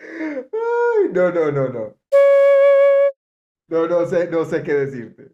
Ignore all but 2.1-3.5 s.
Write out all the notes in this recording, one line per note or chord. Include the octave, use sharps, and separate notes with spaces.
C#5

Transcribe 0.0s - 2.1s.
Ay, no, no, no, no.